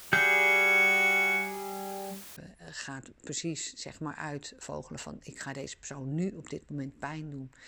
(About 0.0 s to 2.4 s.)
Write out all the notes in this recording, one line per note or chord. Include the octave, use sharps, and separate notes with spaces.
G3 F#4 G#4 G6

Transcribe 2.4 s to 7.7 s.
gaat precies zeg maar uitvogelen van ik ga deze persoon nu op dit moment pijn doen.